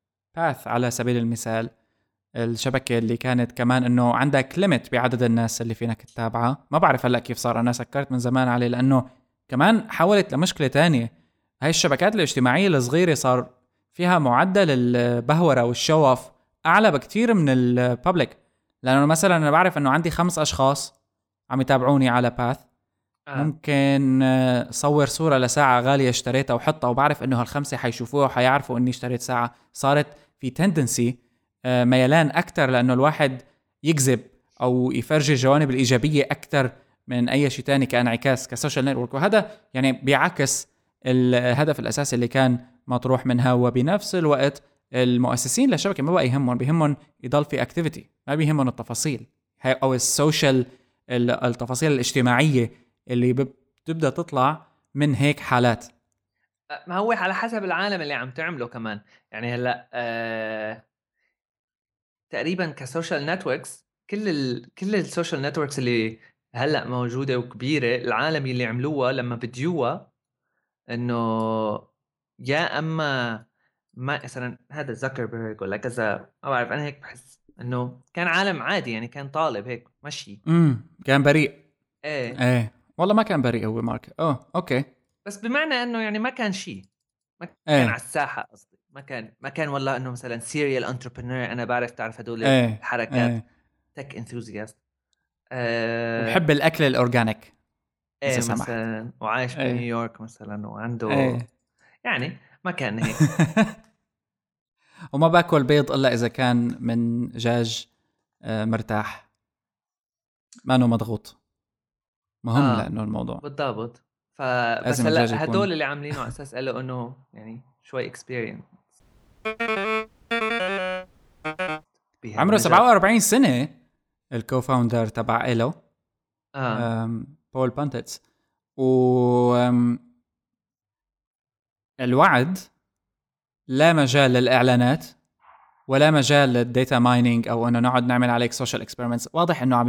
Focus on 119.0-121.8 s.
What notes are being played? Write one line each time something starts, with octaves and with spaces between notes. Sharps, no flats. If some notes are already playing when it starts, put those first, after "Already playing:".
A3
A#3
A3
G3
A3
A#3
A3
A#3
F#3
G3
F#3
D#3
F#3
D#3